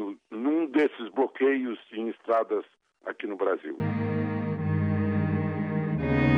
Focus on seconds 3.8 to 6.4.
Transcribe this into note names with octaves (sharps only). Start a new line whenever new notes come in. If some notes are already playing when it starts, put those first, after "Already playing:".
Already playing: G#2 D#3 A#3
G2 D#3 G#3
D#2 C#3 G#3 B3 D#4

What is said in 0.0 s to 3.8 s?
num desses bloqueios em estradas aqui no Brasil.